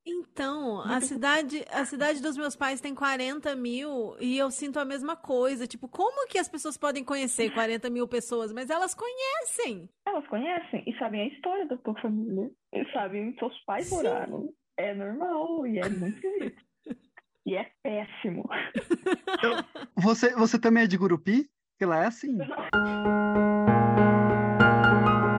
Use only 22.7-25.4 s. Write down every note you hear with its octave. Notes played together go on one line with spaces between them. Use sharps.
G#3 F6
G#3
G#3
A#2
G#3
G#3
A#2 F6
F6
G#3
D#6
G#3